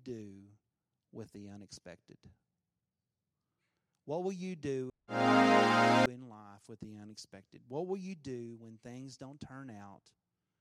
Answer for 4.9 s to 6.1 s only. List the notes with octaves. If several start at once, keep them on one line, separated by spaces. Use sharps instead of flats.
A#2 G#3 C4 D#4 F5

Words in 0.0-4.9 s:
do with the unexpected? What will you do